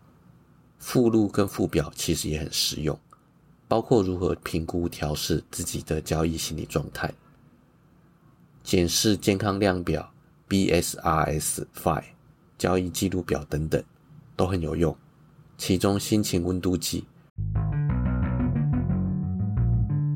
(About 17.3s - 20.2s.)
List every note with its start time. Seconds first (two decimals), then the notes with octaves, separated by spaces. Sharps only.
17.38 G#1
17.55 G#1
17.72 D3
17.89 B1
18.05 B1
18.22 B1
18.39 F1 B3
18.55 D3 A#3
18.72 F1 B3
18.89 F#1 F#3
19.06 D3
19.23 F#2
19.39 G#2
19.56 A#1
19.73 G#2
19.90 D3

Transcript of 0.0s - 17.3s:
附录跟附表其实也很实用，包括如何评估调试自己的交易心理状态、检视健康量表 （BSRS Five）、交易记录表等等，都很有用。其中心情温度计